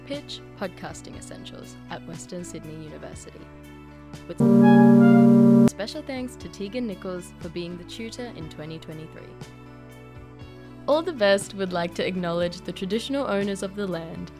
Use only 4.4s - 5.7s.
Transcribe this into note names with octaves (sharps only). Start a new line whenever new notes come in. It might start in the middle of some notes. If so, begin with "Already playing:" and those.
Already playing: C#3 G3 A#3
G#5
F5